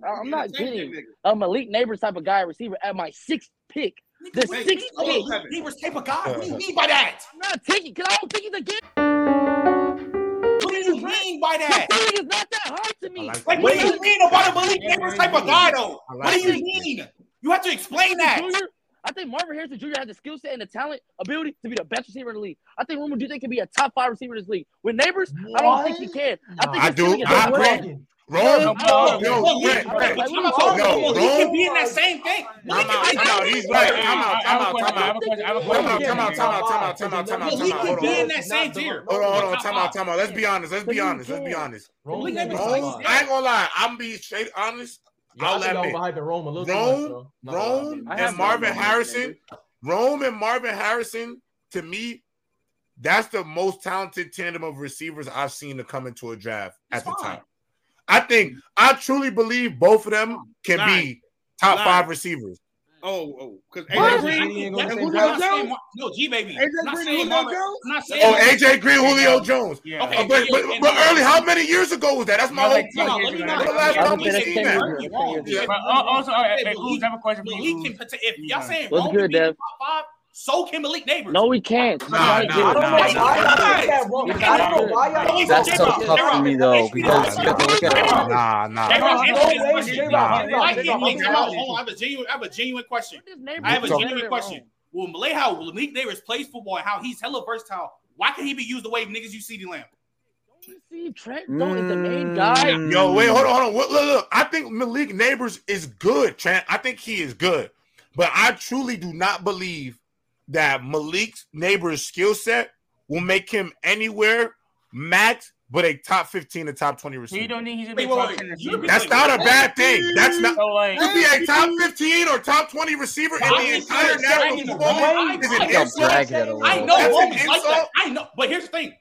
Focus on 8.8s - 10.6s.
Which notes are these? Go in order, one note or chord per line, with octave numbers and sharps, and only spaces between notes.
D4
C#4
D4
F#4
G4
A#4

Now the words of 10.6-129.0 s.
What do you mean by that? The is not that hard to me. Like, like what do you mean about a Malik Nabers type of guy though? What do you mean? You have to explain that. Junior, I think Marvin Harrison Jr. has the skill set and the talent ability to be the best receiver in the league. I think Rome Odunze can be a top five receiver in this league. With Nabers, what? I don't think he can. I, think I do. Rome, no, can be in that same thing. I'm out. I'm out. He's right. I'm out. I'm out. I'm out. Time out. Time out. Time out. Time out. Time out. Time out. Out. He could be in that same tier. Hold on. Hold on. Time out. Time out. Let's be honest. Let's be honest. Let's be honest. I ain't gonna lie. I'm be straight honest. Yo, I'll admit. Behind the Rome, a little Rome, much, Rome, and Marvin Harrison. Rome and Marvin Harrison, to me, that's the most talented tandem of receivers I've seen to come into a draft that's at the time. I think I truly believe both of them can Nine. be top Nine. five receivers. Oh, oh, because AJ Green, Julio Jones. No, G baby. Oh, AJ Green, Julio Jones. Yeah. Okay, but, but, but early, how many years ago was that? That's my whole point. The last time we. Also, I have a question He can If y'all saying Rome so can Malik Nabers. No, we can't. Nah, nah, nah. I don't know why y'all. That's so tough for me though, because nah, nah. Nah, nah. I have I have a genuine question. I have a genuine question. Well, Malay how Malik Nabers plays football and how he's hella versatile? Why can he be used the way niggas use CeeDee Lamb? see Trent though is the main mm. guy. Yo, wait, hold on, hold on. Look, look, I think Malik Neighbors is good, Trent. I think he is good, but I truly do not believe that Malik's neighbor's skill set will make him anywhere max, but a top 15 to top 20 receiver. You don't think he's gonna be wait, top wait, 10? That's not a bad thing. That's not so like, to be a top 15 or top 20 receiver in the entire national football is an insult. I know Roman's like that. I know, but here's the thing.